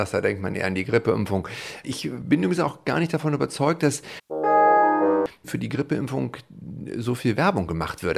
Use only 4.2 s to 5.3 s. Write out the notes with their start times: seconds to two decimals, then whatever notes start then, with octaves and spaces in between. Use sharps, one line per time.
4.29 D#2
4.40 G#4
4.46 G#3
4.64 F3
4.82 D#4
5.00 G2